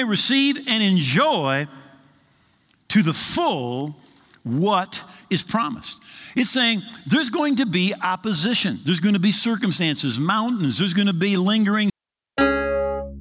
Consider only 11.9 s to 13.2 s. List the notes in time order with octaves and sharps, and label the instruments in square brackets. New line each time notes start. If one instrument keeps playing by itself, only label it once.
[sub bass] C#2 [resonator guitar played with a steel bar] C#4 G#4 [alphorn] C#5